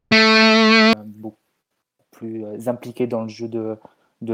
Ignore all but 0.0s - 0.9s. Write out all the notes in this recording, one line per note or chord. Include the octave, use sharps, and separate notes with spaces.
A3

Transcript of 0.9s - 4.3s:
beaucoup plus impliqué dans le jeu de, de